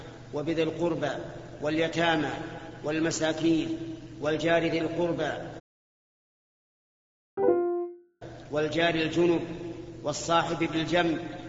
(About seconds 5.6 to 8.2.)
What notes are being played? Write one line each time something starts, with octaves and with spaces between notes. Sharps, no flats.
G4
B4
F4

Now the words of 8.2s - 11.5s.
والجار الجنب والصاحب بالجنب